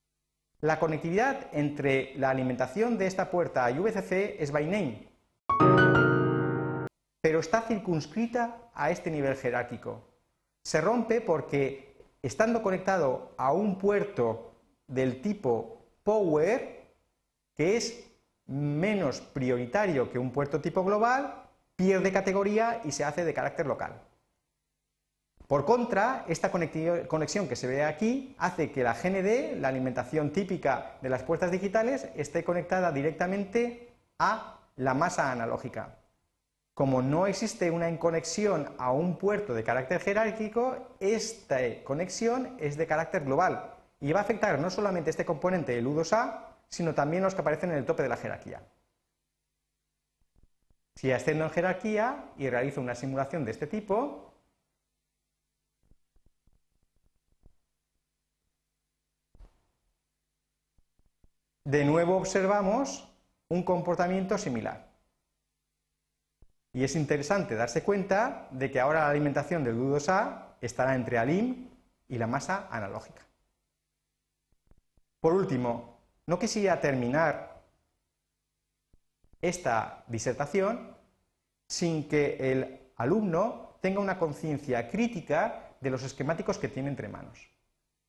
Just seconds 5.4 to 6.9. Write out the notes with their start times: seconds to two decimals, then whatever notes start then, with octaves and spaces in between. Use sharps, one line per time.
5.49 C#6
5.60 C3 D#3 F#3 D#6
5.78 F#6
5.95 F6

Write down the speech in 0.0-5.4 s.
La conectividad entre la alimentación de esta puerta y VCC es by name,